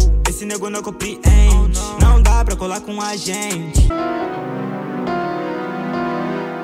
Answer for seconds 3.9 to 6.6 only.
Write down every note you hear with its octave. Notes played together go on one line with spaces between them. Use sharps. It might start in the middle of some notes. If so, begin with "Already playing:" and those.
Already playing: D3 F#3 B3 D#4 E4
F4
C3 D#3 G3 C4 F#4
D3 F#3 B3
F#3 B3 D#4 F4
E3 G3 B3
E3 G3 B3 D#4 F4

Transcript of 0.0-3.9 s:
Esse nego não compreende. Não pra colar com a gente.